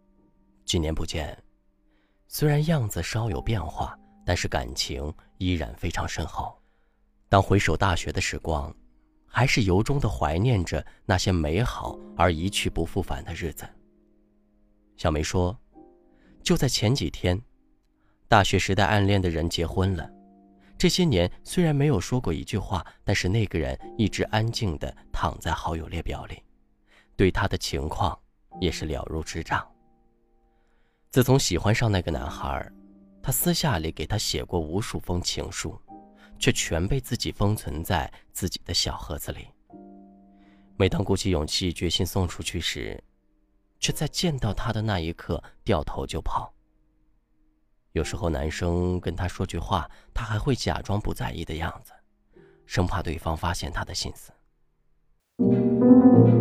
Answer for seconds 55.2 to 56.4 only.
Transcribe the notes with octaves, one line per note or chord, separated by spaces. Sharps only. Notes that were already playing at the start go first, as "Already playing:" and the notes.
B2 G3 A#3
B3
C4
B3
A#2 F3 G#3 A#3